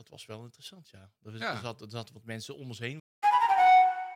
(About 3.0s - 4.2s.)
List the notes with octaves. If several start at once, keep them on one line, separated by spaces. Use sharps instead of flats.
G#5
B5
A#5
G5
F#5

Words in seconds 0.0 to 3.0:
Dat was wel interessant, ja. Er, was- Ja. er, zat, er zaten wat mensen om ons heen.